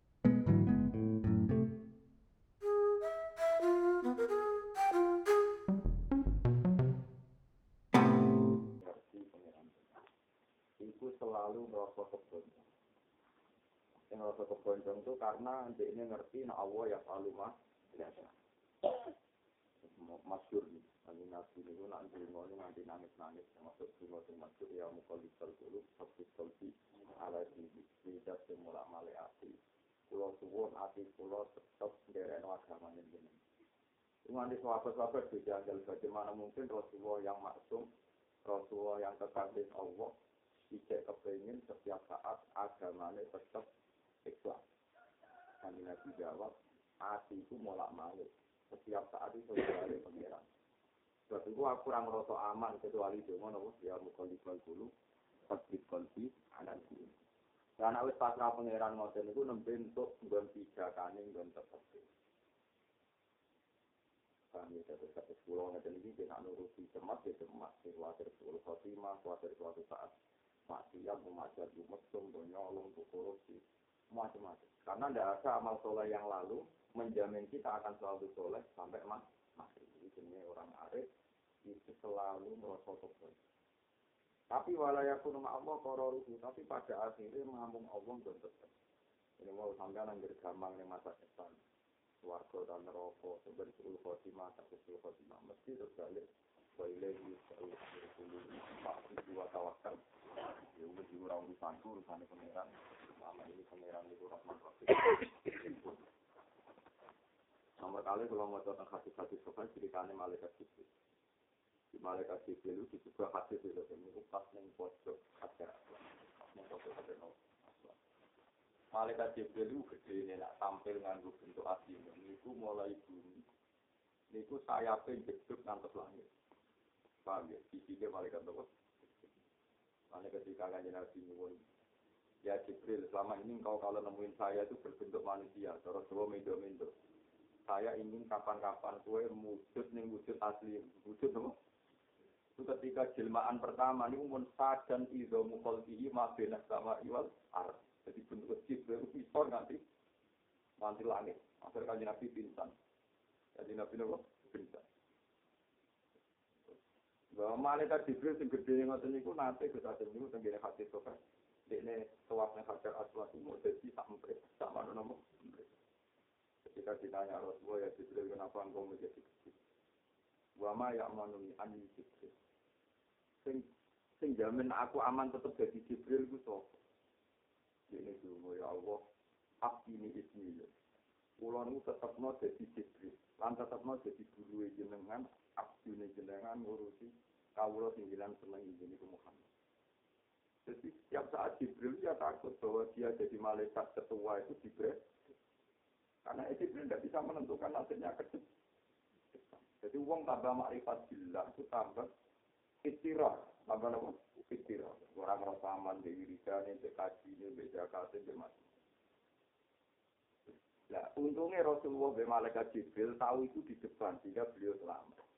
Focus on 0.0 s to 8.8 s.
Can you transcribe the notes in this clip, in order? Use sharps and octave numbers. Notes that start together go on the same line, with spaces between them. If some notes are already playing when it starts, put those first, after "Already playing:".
B2 G#3 B3
G#2 D3 E3 F#3
F#1 G#3 B3
A2
F#2 A2
C3 A3
G#4
E5
E5
F4
B3
A#4
G#4
G5
F4
G#4
G3
E1
C#4
G#1
B2
F#3
C3
A2 C3 B3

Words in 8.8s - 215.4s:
ngerti pangeran tenan. Iku selalu merasa keboncone. yang rasa keboncong itu karena dia ini ngerti nah Allah ya selalu mah biasa masyur nih nanti nabi ini nak dulu ini nanti nangis nangis termasuk dulu yang masyur ya mukalikal dulu tapi selfie ala di tidak semula male hati pulau suwon hati pulau tetap deren agamanya ini Nanti sahabat-sahabat dijanggal bagaimana mungkin Rasulullah yang maksum, Rasulullah yang kekasih Allah, tidak kepingin setiap saat agamanya tetap ikhlas. Kami Nabi jawab, hati itu molak malik. Setiap saat itu dari pengiran. Sebab itu aku kurang rasa aman kecuali di mana ya mukalibal dulu, tasbih kolbi, anak ini. Karena wis pasrah pengiran ngoten itu nggon tiga kaning nggon tetep. Kami tetap satu pulau ngeten iki kita nuruti cemas ya cemas, khawatir khawatir suatu saat maksiat, korupsi, macam-macam. Karena tidak ada amal soleh yang lalu menjamin kita akan selalu soleh sampai mas mati. Jadi orang arif itu selalu merasa kebun. Tapi walaupun Allah kororuhu, tapi pada akhirnya mengamung Allah dan tetap. Ini mau sampai nanggir gampang nih masa depan. Warga dan neraka, sebenarnya sepuluh khotimah, satu sepuluh khotimah. Mesti terbalik. Wailehi sa'ul akhir dulu, pasti dua tawakal. Ya udah diurang urusanku, urusannya pengeran. Selama ini pengeran itu rahmat rahim. Nomor kali kalau mau tentang hadis-hadis sopan ceritanya malaikat jibril. Di malaikat jibril itu juga hadis itu ini pas neng pojok hajar neng pojok hajar Malaikat jibril itu gede ini nak tampil nganggu bentuk asli ini mulai bumi. Niku pun jeduk ngantos langit. Paham ya? Dia malaikat apa? Malaikat ketika kanjeng Nabi nyuwun Ya Jibril, selama ini engkau kalau nemuin saya itu berbentuk manusia, terus dua mendo-mendo. Saya ingin kapan-kapan kue wujud nih wujud asli, wujud apa? Itu ketika jelmaan pertama ini umum sadan izo mukolkihi mabenas sama iwal ar. Jadi bentuk Jibril itu bisa nanti nanti langit. Akhir kanjeng Nabi pingsan. Jadi Nabi Nabi pingsan. Bahwa malaikat Jibril sing gede ngoten niku nate Gus Adem niku tenggene hati sofa. Dekne tawaf nang Hajar Aswad itu dadi mempre, tak mana Ketika ditanya Rasulullah ya Jibril kenapa engkau menjadi kecil? Wa ma ya'manuni an Jibril. Sing sing jamin aku aman tetap jadi Jibril ku sapa? Ini dulu ya Allah, ini ismi ya. Kulo niku tetep mau jadi Jibril. Lan tetep mau jadi guru jenengan, abdune jenengan ngurusi kawula singgilan seneng ini ke Muhammad. Jadi setiap saat Jibril ya takut bahwa dia jadi malaikat ketua itu Jibril. Karena Jibril tidak bisa menentukan nasibnya ke Jadi uang tambah makrifat billah itu tambah istirahat. Apa nama? Fikir. Orang merasa aman di wiridan, di kaji, di zakat, di mati. Nah, untungnya Rasulullah bin Malaikat Jibril tahu itu di depan, sehingga beliau selamat.